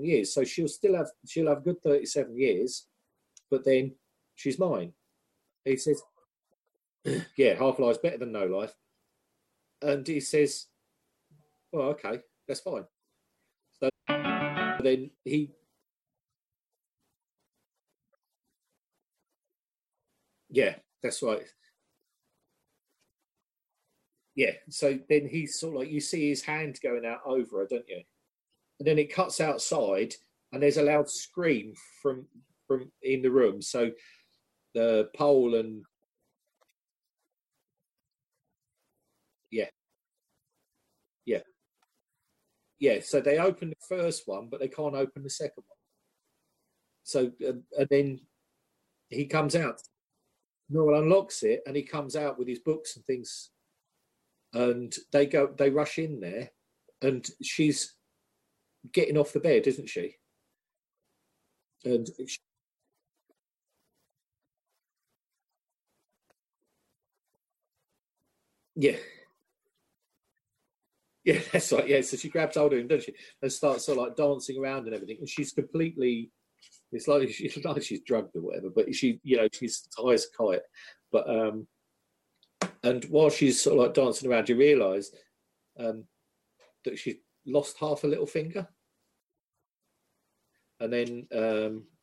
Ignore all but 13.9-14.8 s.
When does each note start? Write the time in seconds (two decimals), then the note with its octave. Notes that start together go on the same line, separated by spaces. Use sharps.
14.09 D3 D4
14.24 F#3 A3 C#4
14.41 D3 D4
14.57 F#3 A3 F#4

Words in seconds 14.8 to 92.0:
then he, yeah, that's right. Yeah. So then he's sort of like you see his hand going out over her, don't you? and then it cuts outside, and there's a loud scream from from in the room. So the pole and yeah, yeah, yeah. So they open the first one, but they can't open the second one. So uh, and then he comes out. Norrell unlocks it, and he comes out with his books and things. And they go, they rush in there, and she's getting off the bed, isn't she? And she, yeah, yeah, that's right. Yeah, so she grabs hold of him, doesn't she, and starts sort of like dancing around and everything. And she's completely, it's like she's like she's drugged or whatever. But she, you know, she's high as a kite. But um, and while she's sort of like dancing around, you realise um, that she's lost half a little finger. And then, um,